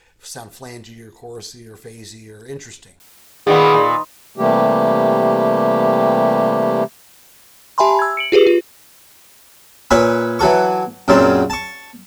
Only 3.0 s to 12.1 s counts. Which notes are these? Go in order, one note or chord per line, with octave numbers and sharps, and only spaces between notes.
A#2 D#3 B3 G#4
A#2
C3 E3 G3 A3 A#3 G4
G4 E5 G#5 A5 B5 C6
E6 G#6
C#7 D7 F#7
F4 G4 G#4 B4
F4
A#2 B4 C#5 E5 G#5 B5
E3 F#3 A4 C#6
F#2 A#2 C#3 F#3 C4 A5
A5 C#6